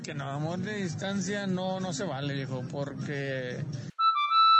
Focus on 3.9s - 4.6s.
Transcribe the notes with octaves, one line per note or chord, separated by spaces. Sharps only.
E6
D6
E6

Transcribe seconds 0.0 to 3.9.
que no, amor de distancia no, no se vale, viejo, porque